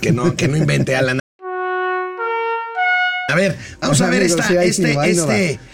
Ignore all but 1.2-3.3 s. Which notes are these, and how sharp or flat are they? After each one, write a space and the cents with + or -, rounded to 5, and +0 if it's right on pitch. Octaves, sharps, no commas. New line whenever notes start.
F#4 -10
A#4 -30
F#5 -30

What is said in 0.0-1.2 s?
que, no, que no invente Alan.